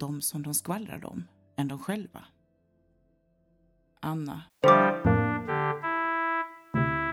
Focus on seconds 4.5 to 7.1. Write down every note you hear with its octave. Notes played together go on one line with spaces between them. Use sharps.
D3 F3 G3 E4 G4 C5 D6
F2 A2 A#3 D4
D3 G4
E4
D2 C3 E4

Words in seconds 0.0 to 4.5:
dem som de skvallrade om än de själva. Anna